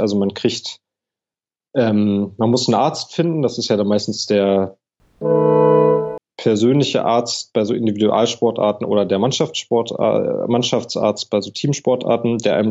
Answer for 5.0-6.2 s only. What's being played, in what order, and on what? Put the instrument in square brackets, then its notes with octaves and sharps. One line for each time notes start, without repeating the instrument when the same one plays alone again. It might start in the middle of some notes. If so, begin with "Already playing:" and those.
[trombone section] D#3 A3 B4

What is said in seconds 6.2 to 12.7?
persönliche Arzt bei so Individualsportarten oder der Mannschaftssport, äh, Mannschaftsarzt bei so Teamsportarten, der einem